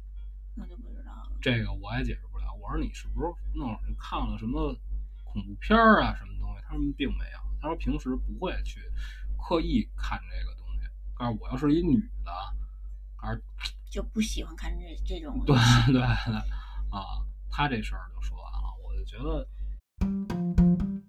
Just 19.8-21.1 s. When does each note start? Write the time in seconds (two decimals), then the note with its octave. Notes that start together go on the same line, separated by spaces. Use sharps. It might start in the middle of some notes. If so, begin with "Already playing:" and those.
20.01 G3
20.30 F3
20.58 F3
20.80 G3